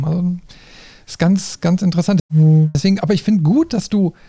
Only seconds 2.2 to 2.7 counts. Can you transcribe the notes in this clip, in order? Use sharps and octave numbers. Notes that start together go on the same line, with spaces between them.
D#3